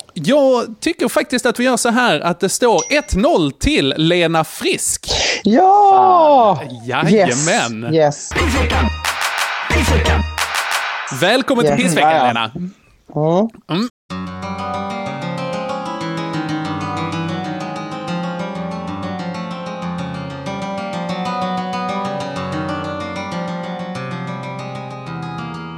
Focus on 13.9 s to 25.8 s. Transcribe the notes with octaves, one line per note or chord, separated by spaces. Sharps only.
F#2
F#2
G3
B3
G3
A#3
C#3
F3
C4
G#3
C#4
E4
E3
G#3
D#3
D#3
G2
B3
E3
E3
F#3
D#3
G#3
G#3
C4
F3
C#4
G3
F2
A3
G2
F#3
F3
A3
C4
G#3
F2
C#3
A#3
F3
G3
G3
A#3
F3
F#3
B3
F#3
F#3
B3
G3
C#3
C#3
F#2
D#3
D4
D4
A#3
G3
F3
F3
F#3
F#3
C3
F3
G3
G3
G#3
G#3
G#3
E2
G#4
A#3
A#3